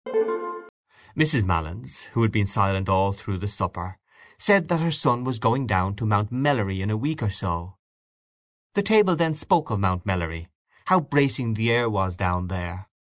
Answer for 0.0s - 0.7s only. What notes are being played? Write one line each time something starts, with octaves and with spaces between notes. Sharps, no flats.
C5
A4
D4
F4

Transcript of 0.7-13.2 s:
Mrs. Malins, who had been silent all through the supper, said that her son was going down to Mount Melleray in a week or so. The table then spoke of Mount Melleray, how bracing the air was down there,